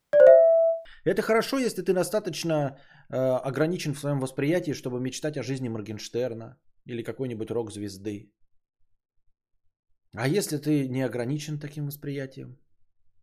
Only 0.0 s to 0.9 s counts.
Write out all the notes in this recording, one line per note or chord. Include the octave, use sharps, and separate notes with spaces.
D5
C5
E5